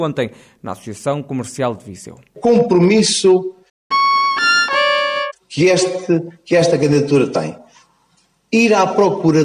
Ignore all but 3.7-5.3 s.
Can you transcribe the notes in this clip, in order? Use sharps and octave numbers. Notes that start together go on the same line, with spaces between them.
C#6
F6 A6
C#5 D5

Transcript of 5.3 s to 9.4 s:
que, este, que esta candidatura tem ir à procura